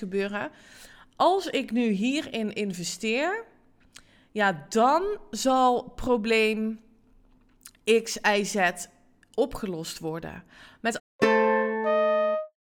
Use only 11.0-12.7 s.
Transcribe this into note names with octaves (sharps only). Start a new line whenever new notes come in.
A3 A4 C5
D#5